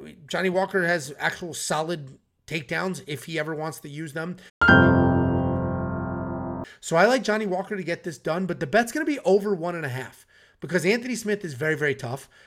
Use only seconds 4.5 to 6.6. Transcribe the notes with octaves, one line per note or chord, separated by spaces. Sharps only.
F6
G1 F2 C3 G6